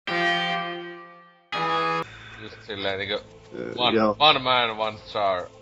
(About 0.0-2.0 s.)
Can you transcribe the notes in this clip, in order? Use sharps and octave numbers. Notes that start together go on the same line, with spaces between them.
F3 G4
E3 G#4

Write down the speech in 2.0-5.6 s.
just silleen niinku one, one man, one star